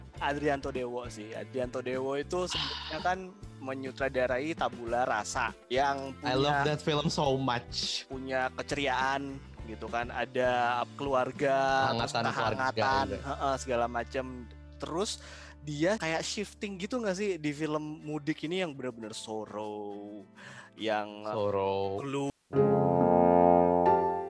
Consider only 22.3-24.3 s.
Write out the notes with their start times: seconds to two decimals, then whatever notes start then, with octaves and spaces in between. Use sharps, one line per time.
22.53 F2 C#3 G#3
23.01 A#3
23.86 G4 F5 A5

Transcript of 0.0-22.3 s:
Adrianto Dewo sih. Adrianto Dewo itu sebelumnya kan menyutradarai Tabula Rasa yang I love punya that film so much punya keceriaan gitu kan. Ada keluarga, Kehangatan segala macam. Terus dia kayak shifting gitu nggak sih di film mudik ini yang benar-benar sorrow, yang Sorrow. Clue.